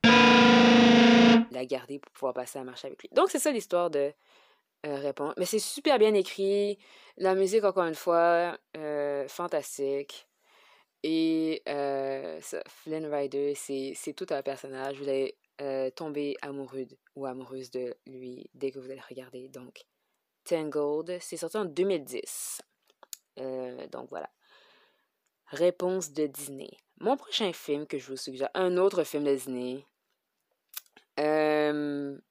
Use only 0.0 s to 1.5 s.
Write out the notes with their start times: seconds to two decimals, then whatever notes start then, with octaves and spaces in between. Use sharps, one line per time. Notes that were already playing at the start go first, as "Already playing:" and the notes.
0.05 A#3 B4